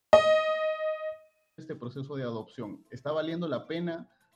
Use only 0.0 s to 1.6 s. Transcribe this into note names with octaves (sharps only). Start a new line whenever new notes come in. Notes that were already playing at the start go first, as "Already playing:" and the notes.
D#5